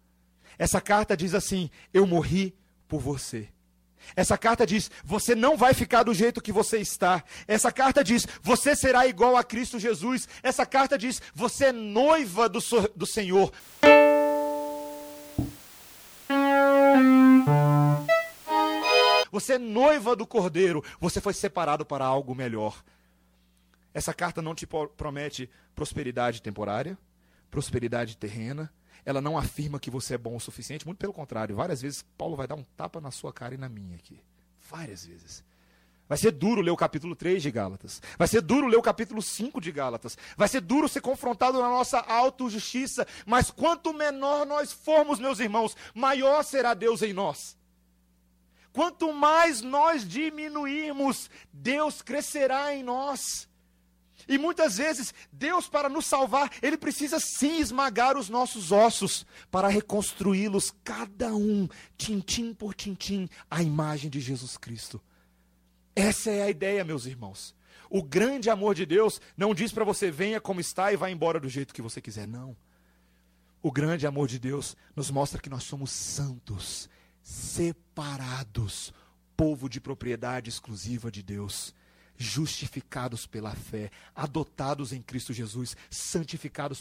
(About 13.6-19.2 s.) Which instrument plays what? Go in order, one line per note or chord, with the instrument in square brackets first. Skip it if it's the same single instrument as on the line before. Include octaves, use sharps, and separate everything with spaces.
[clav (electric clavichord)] D4 A4
[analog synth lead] C#4
C4
D3
E5
[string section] D#4 G#4 D#5 A#5
G#4 B4 D#5 F5 B5 D#6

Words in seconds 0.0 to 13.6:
Essa carta diz assim: Eu morri por você. Essa carta diz: você não vai ficar do jeito que você está. Essa carta diz: você será igual a Cristo Jesus. Essa carta diz: você é noiva do, do Senhor.